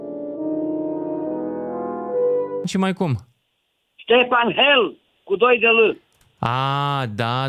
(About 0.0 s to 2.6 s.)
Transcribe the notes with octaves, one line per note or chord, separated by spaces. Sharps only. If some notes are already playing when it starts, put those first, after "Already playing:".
Already playing: E2 C#3 F3 A3 D4
F#2 D3 F3 D#4
E2 B2 G#3 B3
F4
G2 D3 G3 B4